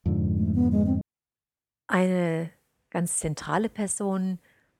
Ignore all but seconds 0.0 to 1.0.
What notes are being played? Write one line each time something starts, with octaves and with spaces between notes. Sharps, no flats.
F2 G#2 D3
A3
B3
G#3
C4